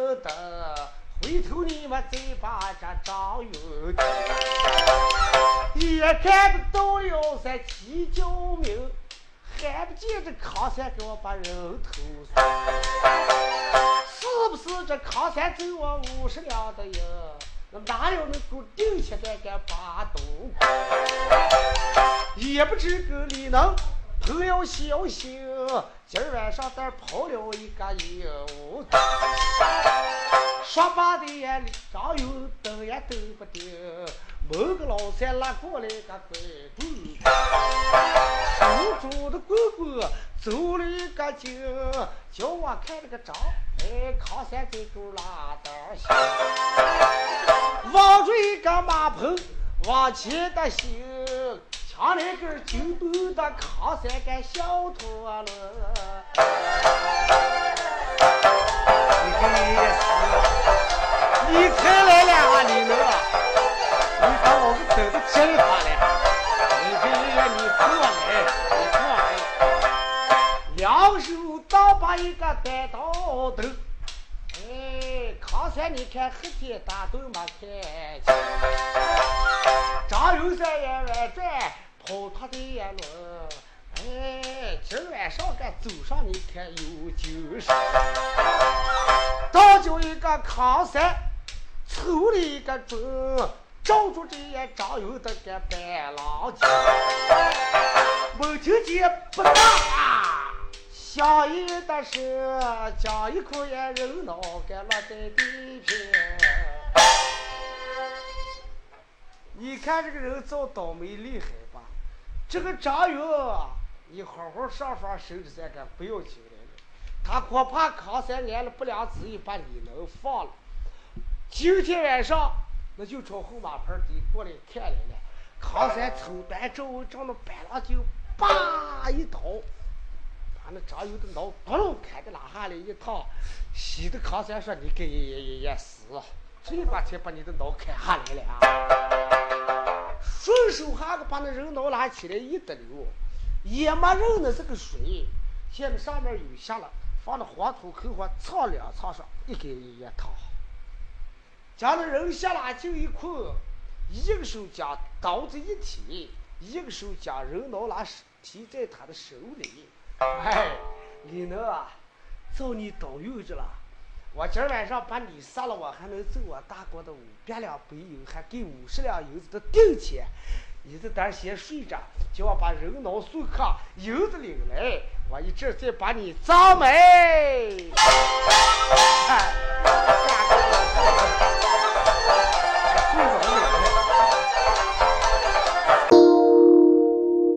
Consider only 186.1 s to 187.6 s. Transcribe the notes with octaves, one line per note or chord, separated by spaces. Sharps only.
D#4 F4 A#4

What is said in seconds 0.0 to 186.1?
的回头你们再把这张云一看不到了三七九名，还不见这康三给我把人头算，是不是这康三走我五十两的银？那哪有能够顶起来个八斗也不知个李能朋友小心，今儿晚上咱跑了一个业务。说罢的眼里张油灯也灯不定，某个老三拉过来个拐棍，手中的棍棍走了一个劲，叫我开了个张，哎，康三在这拉道行。望着一个马棚，往前的行，抢来根金豆的扛三个小陀螺。你你才来了，你呢？你看我们走的真快了。你看你过来，你过来，两手倒把一个单刀头。哎，康三，你看黑天大都没看见，张有三也乱转，跑他的一轮。哎，今晚上该走上，你看有酒事。倒叫一个康三，抽了一个钟，照住这也张有的个白狼精，没听见不打。相依的是将一口烟人脑给落在地平。你看这个人造倒霉厉害吧？这个张云，你好好上上收拾三个，不要紧了。他恐怕扛三年了不良旨意，把你能放了。今天晚上，那就朝后马棚底过来看来了。康三抽端周围正那板了就叭一刀。把那张油的脑咚隆开的拉下来一趟，喜的康三说：“你给也也也死，这把才把你的脑砍下来了啊！”顺手还个把那人脑拉起来一得溜，也没人那是个水，现在上面有下了，放那黄土口上擦两擦上，一给一趟，将那人下来就一捆，一个手将刀子一提，一个手将人脑拿提在他的手里。哎，李能啊，找你当友子了。我今儿晚上把你杀了，我还能走我大哥的五百两白银，还给五十两银子的定钱。你这等先睡着，叫我把人脑送炕，银子领来，我一阵再把你砸没。